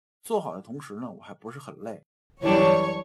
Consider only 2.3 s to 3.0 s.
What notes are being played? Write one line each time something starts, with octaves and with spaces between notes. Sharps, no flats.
F#2 E3 G3 D4 C#5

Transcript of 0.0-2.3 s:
做好的同时呢，我还不是很累，